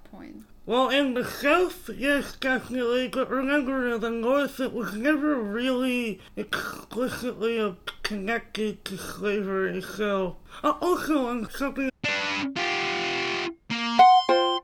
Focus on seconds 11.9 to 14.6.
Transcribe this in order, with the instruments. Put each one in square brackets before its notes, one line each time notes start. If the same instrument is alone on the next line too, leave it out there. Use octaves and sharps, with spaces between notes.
[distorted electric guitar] D4 B4
F4 G4
A#3
[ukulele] F#5 [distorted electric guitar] C6
[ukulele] F4 C5 G5